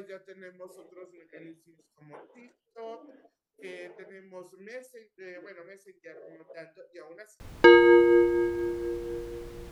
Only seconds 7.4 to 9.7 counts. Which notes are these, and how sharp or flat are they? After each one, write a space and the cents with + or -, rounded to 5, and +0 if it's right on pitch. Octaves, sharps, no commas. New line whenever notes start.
F4 +0 A#4 +25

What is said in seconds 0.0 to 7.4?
ya tenemos otros mecanismos como TikTok, que tenemos Messenger, bueno, Messenger y aún así